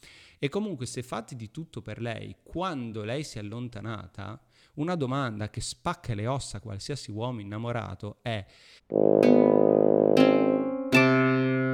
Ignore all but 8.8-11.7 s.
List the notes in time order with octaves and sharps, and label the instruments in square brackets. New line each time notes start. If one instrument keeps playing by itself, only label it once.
[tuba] G#1
[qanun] B3
C4 C#4
C3 A5 D6